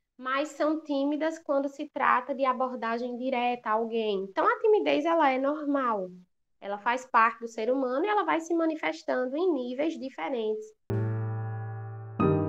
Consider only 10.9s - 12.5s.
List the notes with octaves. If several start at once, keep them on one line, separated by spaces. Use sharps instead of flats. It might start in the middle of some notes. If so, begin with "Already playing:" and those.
Already playing: A2 G3
G2 D#3 G3 D#6